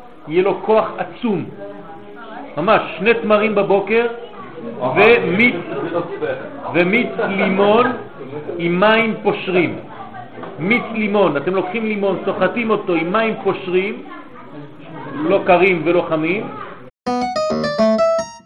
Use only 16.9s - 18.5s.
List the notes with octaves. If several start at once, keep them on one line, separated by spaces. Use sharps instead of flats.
B3
F#5
D#5
D#2
D5
A3
E5
A#5